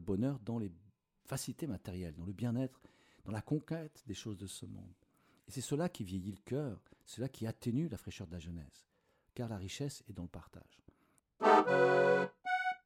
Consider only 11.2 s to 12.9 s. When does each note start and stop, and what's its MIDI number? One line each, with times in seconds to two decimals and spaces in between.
11.42 11.59 56
11.42 11.59 57
11.42 11.59 59
11.42 11.59 63
11.42 11.59 67
11.42 11.59 69
11.66 12.23 49
11.66 12.23 54
11.66 12.23 71
12.46 12.71 78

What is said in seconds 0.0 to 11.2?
bonheur dans les facilités matérielles, dans le bien-être, dans la conquête des choses de ce monde. Et c'est cela qui vieillit le cœur, cela qui atténue la fraîcheur de la jeunesse, car la richesse est dans le partage.